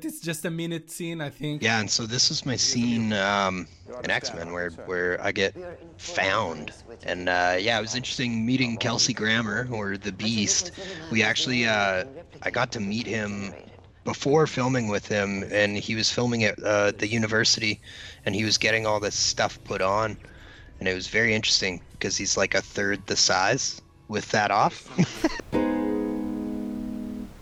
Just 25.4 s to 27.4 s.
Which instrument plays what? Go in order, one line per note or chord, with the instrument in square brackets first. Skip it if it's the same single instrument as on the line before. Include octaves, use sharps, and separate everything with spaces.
[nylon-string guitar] G#3 B3 D#4 G#4 C5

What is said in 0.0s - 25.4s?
It's just a minute scene, I think. Yeah, and so this is my scene um, in X Men where where I get found, and uh, yeah, it was interesting meeting Kelsey Grammer or the Beast. We actually uh, I got to meet him before filming with him, and he was filming at uh, the university, and he was getting all this stuff put on, and it was very interesting because he's like a third the size with that off.